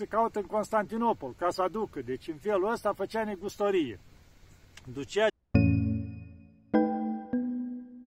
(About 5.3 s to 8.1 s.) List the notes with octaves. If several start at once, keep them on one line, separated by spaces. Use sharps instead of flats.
F2 A2 E3 A3 C#4 D#7
A3 D#4 B4 G5
B3